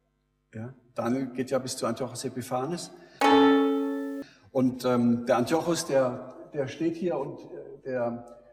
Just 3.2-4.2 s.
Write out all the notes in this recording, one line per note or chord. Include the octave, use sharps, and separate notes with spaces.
C#4 A4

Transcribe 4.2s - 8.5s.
Und ähm, der Antiochus, der, der steht hier und äh, der